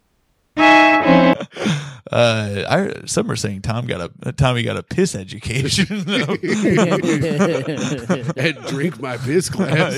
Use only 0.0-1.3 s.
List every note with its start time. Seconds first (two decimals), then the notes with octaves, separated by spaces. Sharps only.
0.57 D#4 E5 G#5 C#6
1.02 F3 C4 C#4 D#4 E4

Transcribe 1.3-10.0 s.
Uh, I some are saying Tom got a Tommy got a piss education. and Drink My Piss class.